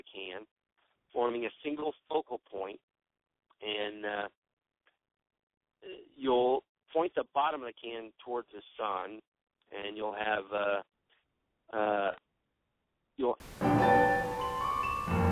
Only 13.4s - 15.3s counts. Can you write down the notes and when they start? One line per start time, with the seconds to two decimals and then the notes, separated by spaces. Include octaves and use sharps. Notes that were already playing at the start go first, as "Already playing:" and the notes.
13.61 D1 A#1 D4 G5
13.78 B4 C#5 G5 A5 A6
14.40 C6 F#7
14.61 C#6 D6
14.83 E7
15.07 F#1 F2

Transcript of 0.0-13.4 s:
can forming a single focal point, and uh, you'll point the bottom of the can towards the sun, and you'll have uh, uh, you'll